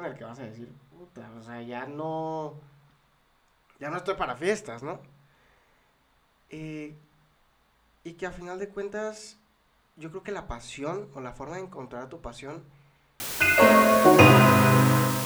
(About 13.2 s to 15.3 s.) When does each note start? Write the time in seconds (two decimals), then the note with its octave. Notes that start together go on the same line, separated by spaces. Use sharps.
13.40 F#6 C7 D#7 E7
13.58 A3 C4 A#4 C#5 D#5
14.04 D#3 F#4 C#5
14.19 G#2 C3 B4 D#6 D#7 F7